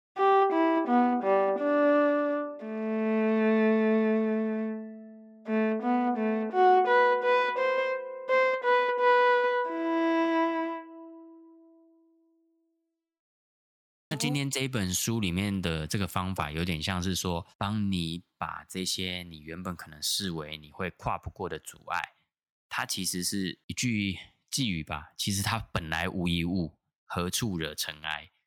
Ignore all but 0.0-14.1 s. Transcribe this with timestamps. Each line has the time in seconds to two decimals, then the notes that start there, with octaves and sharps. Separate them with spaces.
0.17 G4
0.53 E4
0.88 B3
1.24 G3
1.59 D4
2.65 A3
5.47 A3
5.83 B3
6.17 A3
6.53 F#4
6.88 B4
7.24 B4
7.58 C5
8.29 C5
8.64 B4
9.00 B4
9.70 E4